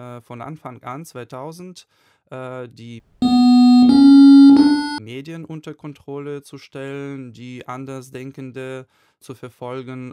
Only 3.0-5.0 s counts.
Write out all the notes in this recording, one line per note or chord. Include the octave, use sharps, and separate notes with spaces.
B3
C#4
D4